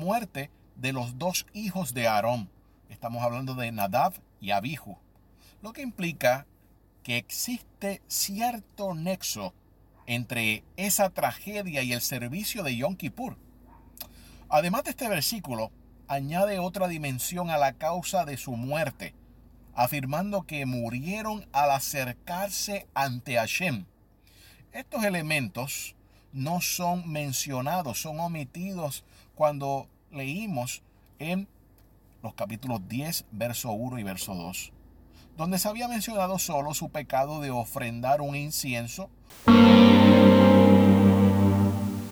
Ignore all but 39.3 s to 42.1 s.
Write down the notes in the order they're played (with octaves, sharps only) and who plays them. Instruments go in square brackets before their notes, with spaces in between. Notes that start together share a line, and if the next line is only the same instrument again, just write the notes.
[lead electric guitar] G2 [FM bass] A#3 [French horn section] C4 C#4 A#4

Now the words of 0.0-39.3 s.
muerte de los dos hijos de Aarón. Estamos hablando de Nadab y Abihu. Lo que implica que existe cierto nexo entre esa tragedia y el servicio de Yom Kippur. Además de este versículo, añade otra dimensión a la causa de su muerte, afirmando que murieron al acercarse ante Hashem. Estos elementos no son mencionados, son omitidos cuando leímos en los capítulos 10, verso 1 y verso 2, donde se había mencionado solo su pecado de ofrendar un incienso